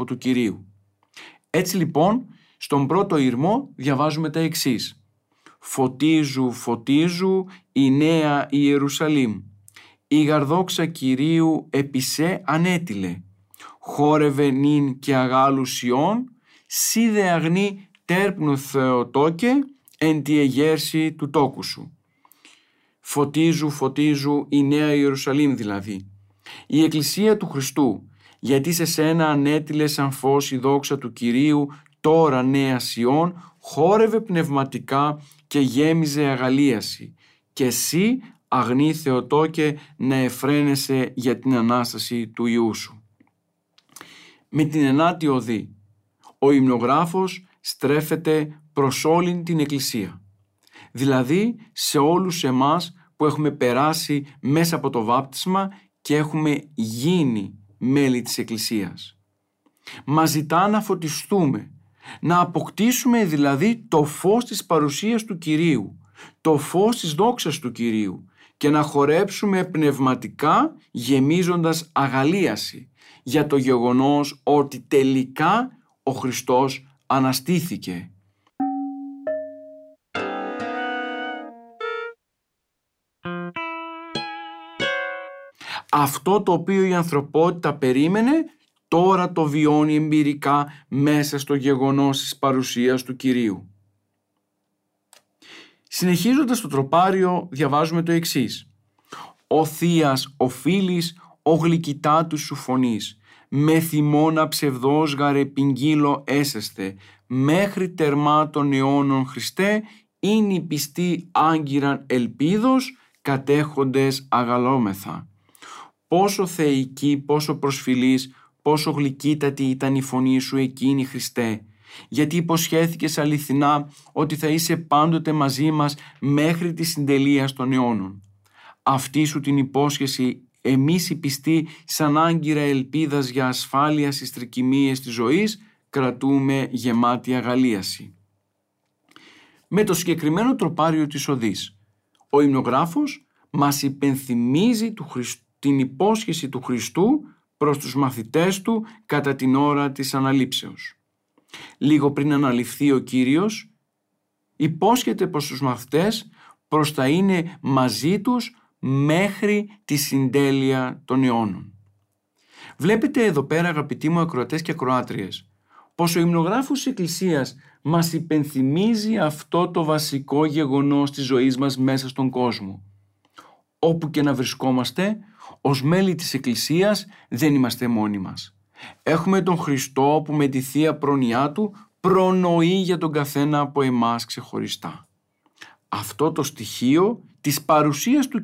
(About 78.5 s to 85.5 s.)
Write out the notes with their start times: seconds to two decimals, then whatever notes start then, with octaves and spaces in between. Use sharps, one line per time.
78.60 C#4
79.27 D#5
80.15 G3 B3 C#4 D#4 A4 F5
80.60 A#3
80.74 F#5
81.80 A4 A#4
83.25 F3
83.56 E4
84.15 G#5
84.80 C5 C#5 F#5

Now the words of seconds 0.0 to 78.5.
του Κυρίου. Έτσι λοιπόν, Στον πρώτο ήρμο διαβάζουμε τα εξής. «Φωτίζου, φωτίζου η νέα Ιερουσαλήμ. Η γαρδόξα Κυρίου επισέ ανέτειλε. Χόρευε νυν και αγάλου Σιών, σίδε αγνή τέρπνου Θεοτόκε, εν τη εγέρση του τόκου σου. Φωτίζου, φωτίζου η Νέα Ιερουσαλήμ δηλαδή. Η Εκκλησία του Χριστού, γιατί σε σένα ανέτειλε σαν φως η δόξα του Κυρίου, τώρα νέα Σιών, χόρευε πνευματικά και γέμιζε αγαλίαση. Και εσύ αγνή Θεοτόκε να εφραίνεσαι για την Ανάσταση του Ιού σου. Με την ενάτη οδή, ο υμνογράφος στρέφεται προς όλη την Εκκλησία. Δηλαδή σε όλους εμάς που έχουμε περάσει μέσα από το βάπτισμα και έχουμε γίνει μέλη της Εκκλησίας. Μας ζητά να φωτιστούμε, να αποκτήσουμε δηλαδή το φως της παρουσίας του Κυρίου, το φως της δόξας του Κυρίου και να χορέψουμε πνευματικά γεμίζοντας αγαλίαση για το γεγονός ότι τελικά ο Χριστός αναστήθηκε.